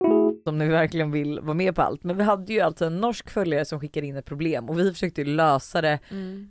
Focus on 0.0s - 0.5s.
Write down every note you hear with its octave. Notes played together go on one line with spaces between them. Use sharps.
A3 E4 F#4 G#4